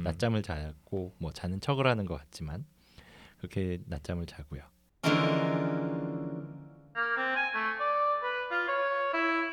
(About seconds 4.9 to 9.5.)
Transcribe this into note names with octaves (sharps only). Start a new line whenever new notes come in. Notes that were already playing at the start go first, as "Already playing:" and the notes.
D3 E3 F3 G#3 A#3 C#4
A#3
C4
G#5
A3
D5
B4
F4
C#5
E4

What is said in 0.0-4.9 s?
낮잠을 자고 뭐 자는 척을 하는 것 같지만 그렇게 낮잠을 자고요.